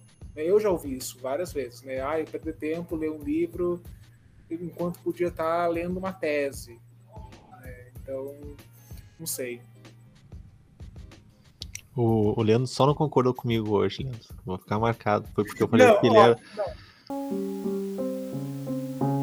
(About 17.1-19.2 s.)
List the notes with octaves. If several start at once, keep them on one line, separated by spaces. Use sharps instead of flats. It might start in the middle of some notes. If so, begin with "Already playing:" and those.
Already playing: C#4
G3
G3
C4
C#3
C4
C#3